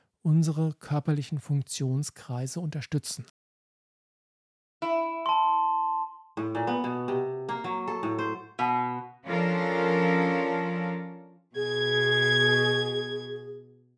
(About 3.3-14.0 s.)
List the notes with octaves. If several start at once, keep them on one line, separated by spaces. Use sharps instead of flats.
E4
A5 C6
A2
A#2
B3
B2
C3
A#3
F#3
A4
A2
C5
B2
F3 C#4 D4 F4 A4 A#4
B2 G#4 G#6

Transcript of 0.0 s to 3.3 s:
unsere körperlichen Funktionskreise unterstützen.